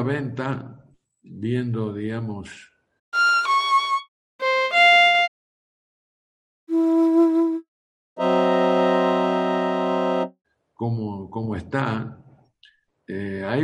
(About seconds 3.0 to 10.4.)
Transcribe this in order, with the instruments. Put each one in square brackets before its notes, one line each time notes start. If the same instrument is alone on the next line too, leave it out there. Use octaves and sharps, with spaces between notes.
[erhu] F6
C#6
[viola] C5
F5
[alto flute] E4
[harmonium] F#3 C4 C5 D#5 E5 A#5